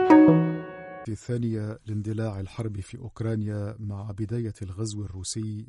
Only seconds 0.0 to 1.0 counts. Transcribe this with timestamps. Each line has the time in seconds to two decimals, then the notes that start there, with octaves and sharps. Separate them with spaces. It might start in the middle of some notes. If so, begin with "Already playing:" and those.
Already playing: F#4
0.10 D#4 C#5
0.28 E3